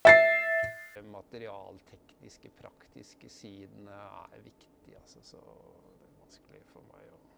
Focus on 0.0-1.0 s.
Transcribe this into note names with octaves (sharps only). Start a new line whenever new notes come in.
E5 A6 C7